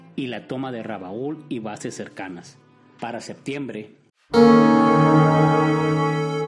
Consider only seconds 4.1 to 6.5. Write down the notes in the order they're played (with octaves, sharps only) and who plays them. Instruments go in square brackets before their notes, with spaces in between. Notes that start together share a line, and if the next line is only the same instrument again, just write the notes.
[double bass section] D#3 [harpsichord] A#3 [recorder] C#4 [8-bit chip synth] A4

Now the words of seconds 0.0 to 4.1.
y la toma de Rabaul y bases cercanas. Para septiembre,